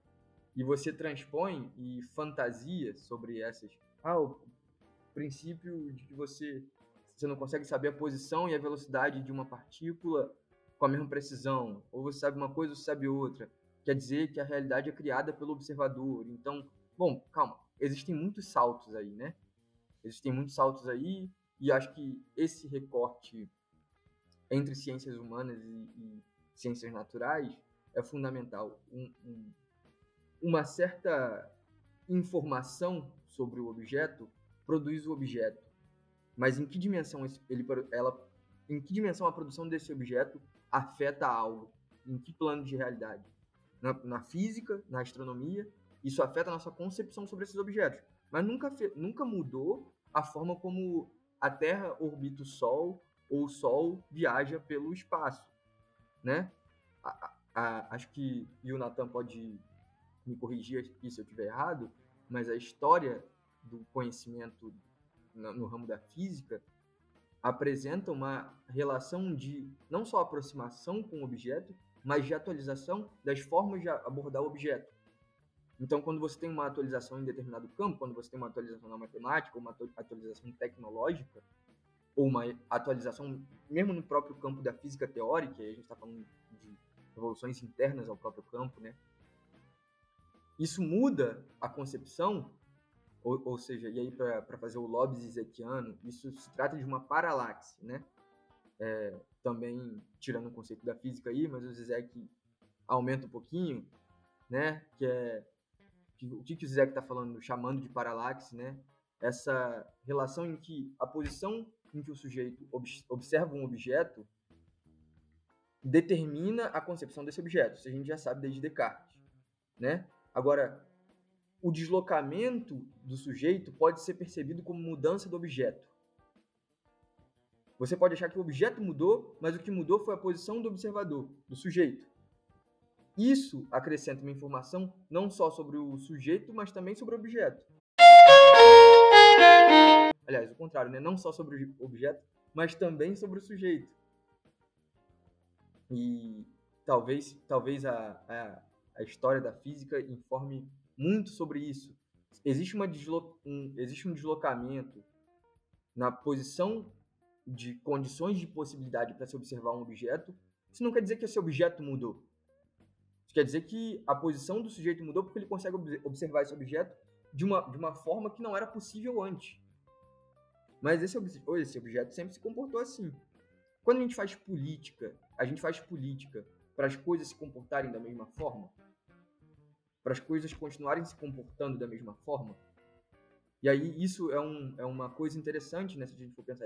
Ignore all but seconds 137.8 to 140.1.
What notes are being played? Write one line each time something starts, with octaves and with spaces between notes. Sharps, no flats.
F5
C#5
A#4
G#4
F4
D#4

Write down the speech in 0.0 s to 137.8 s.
e você transpõe e fantasia sobre essas. Ah, o princípio de que você, você não consegue saber a posição e a velocidade de uma partícula com a mesma precisão, ou você sabe uma coisa ou você sabe outra. Quer dizer que a realidade é criada pelo observador. Então, bom, calma, existem muitos saltos aí, né? Existem muitos saltos aí, e acho que esse recorte entre ciências humanas e, e ciências naturais é fundamental. Um, um, uma certa informação sobre o objeto produz o objeto. Mas em que dimensão ele, ela, em que dimensão a produção desse objeto afeta algo? Em que plano de realidade? Na, na física, na astronomia, isso afeta a nossa concepção sobre esses objetos. Mas nunca, nunca mudou a forma como a Terra orbita o Sol ou o Sol viaja pelo espaço, né? A, a, acho que e o Natan pode me corrigir aqui se eu estiver errado, mas a história do conhecimento no ramo da física apresenta uma relação de não só aproximação com o objeto, mas de atualização das formas de abordar o objeto. Então, quando você tem uma atualização em determinado campo, quando você tem uma atualização na matemática, uma atualização tecnológica, ou uma atualização mesmo no próprio campo da física teórica, a gente está falando de evoluções internas ao próprio campo, né? Isso muda a concepção, ou, ou seja, e aí para fazer o lobby zizekiano, isso se trata de uma paralaxe, né? É, também tirando o conceito da física aí, mas o Zizek aumenta um pouquinho, né? Que é que, o que, que o Zizek está falando, chamando de paralaxe, né? Essa relação em que a posição em que o sujeito ob observa um objeto determina a concepção desse objeto. Isso a gente já sabe desde Descartes, né? Agora, o deslocamento do sujeito pode ser percebido como mudança do objeto. Você pode achar que o objeto mudou, mas o que mudou foi a posição do observador, do sujeito. Isso acrescenta uma informação não só sobre o sujeito, mas também sobre o objeto.